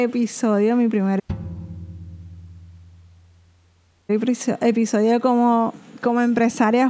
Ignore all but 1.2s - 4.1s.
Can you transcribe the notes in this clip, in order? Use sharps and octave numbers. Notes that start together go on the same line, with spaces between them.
F2 G#2 E3 F3